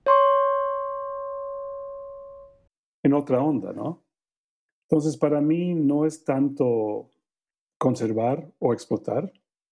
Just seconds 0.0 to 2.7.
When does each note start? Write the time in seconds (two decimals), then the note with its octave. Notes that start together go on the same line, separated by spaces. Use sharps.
0.06 C#5 C6 C#6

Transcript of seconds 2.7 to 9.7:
en otra onda, ¿no? Entonces, para mí no es tanto conservar o explotar,